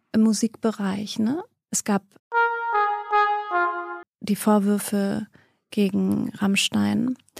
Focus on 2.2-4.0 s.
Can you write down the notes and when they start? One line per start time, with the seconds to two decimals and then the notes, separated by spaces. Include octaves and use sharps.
2.34 A#4
2.73 G#4
3.12 G#4
3.53 F4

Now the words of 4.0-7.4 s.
die Vorwürfe gegen Rammstein.